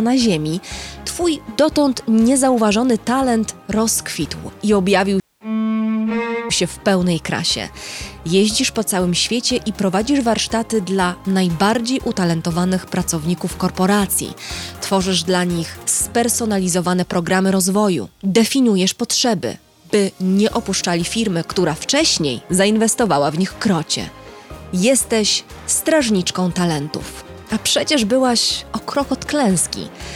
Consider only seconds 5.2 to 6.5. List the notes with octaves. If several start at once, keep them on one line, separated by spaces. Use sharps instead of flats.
A3
A#3